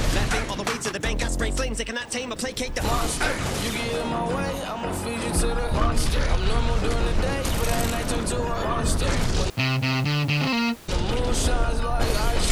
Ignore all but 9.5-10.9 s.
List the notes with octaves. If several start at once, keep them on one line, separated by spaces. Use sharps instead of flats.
C3
C3
D3
D3
C4
A#3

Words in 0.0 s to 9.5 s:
Laughing all the way to the bank, I spray flames they cannot tame or placate the monster. You get in my way, I'ma feed you to the monster. I'm normal during the day, but at night turn to a monster. When